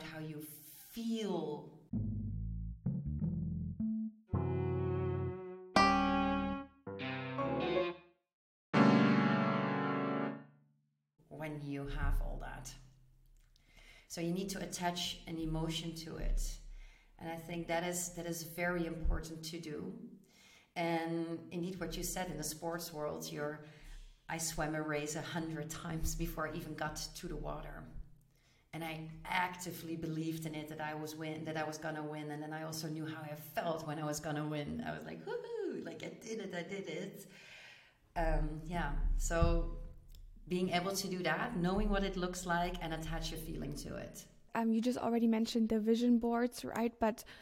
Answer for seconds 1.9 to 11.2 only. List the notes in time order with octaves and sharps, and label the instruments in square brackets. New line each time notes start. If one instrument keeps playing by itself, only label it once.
[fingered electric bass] G1 A2 G#3 A#3
A1
C#3 F3 F#3 G#3
D2
F1 E3 F#3 G#3
A3
[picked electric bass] F#2 C3 E3 [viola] F#3
[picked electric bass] D1 G3 [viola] C#4 [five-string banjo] G4
[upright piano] G2
[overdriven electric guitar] C3
[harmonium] D2 E3 [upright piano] C#4 C#6
[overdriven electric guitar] F3 F4 [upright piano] F#4
[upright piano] C#5
[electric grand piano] B2 D3 G3 A3 A#3 C#4